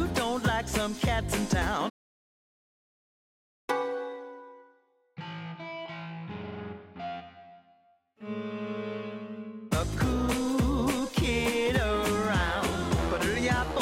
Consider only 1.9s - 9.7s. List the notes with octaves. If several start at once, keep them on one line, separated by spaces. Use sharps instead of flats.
C#4 G4 B4 F#5
E3 A5
E4
E3 C6
F#2 G#3
F2 F5
A2 G#3 A3